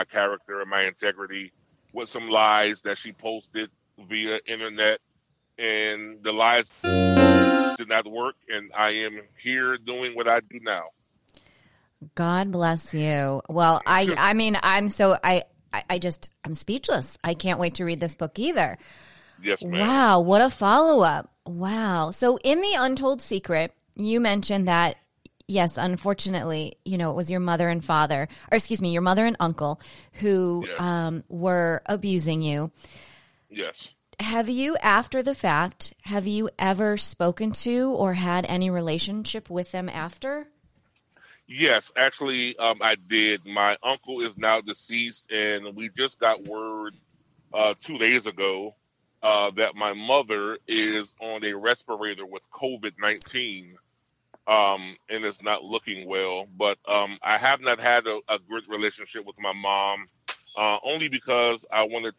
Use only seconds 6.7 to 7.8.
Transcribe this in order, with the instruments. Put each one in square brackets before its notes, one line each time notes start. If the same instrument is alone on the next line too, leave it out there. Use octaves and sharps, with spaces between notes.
[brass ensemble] F#2 [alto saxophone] F4
[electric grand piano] C4 [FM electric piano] C#4 E4 A4